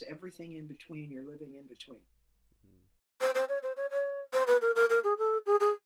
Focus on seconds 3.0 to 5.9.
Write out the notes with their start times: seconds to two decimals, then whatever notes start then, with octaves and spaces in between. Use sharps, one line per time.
3.21 C5
3.35 C5
3.49 C#5
3.63 C5
3.77 C#5
3.91 C#5
4.33 C5
4.47 B4
4.61 A#4
4.76 A#4
4.90 A#4
5.04 G#4
5.18 A4
5.46 G#4
5.60 G#4